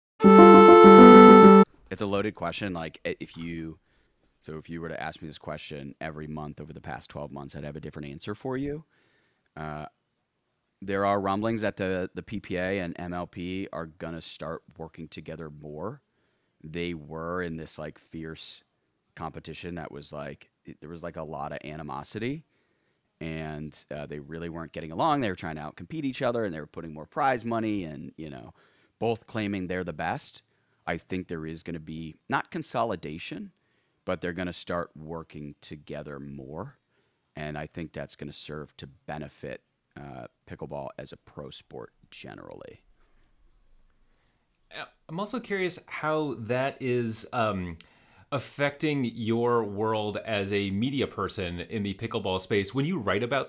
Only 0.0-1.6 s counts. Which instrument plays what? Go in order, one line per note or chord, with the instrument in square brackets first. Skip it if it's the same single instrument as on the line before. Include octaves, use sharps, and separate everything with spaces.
[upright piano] G3 [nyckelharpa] A4
[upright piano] F4
F4
F4
G3
B3
G3
G3
G3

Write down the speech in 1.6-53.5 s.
It's a loaded question like if you so if you were to ask me this question every month over the past 12 months i'd have a different answer for you. Uh, there are rumblings that the the ppa and mlp are going to start working together more. They were in this like fierce competition that was like it, there was like a lot of animosity and uh, they really weren't getting along. They were trying to outcompete each other and they were putting more prize money and you know both claiming they're the best. I think there is going to be not consolidation but they're going to start working together more and i think that's going to serve to benefit uh, pickleball as a pro sport generally. I'm also curious how that is um, affecting your world as a media person in the pickleball space when you write about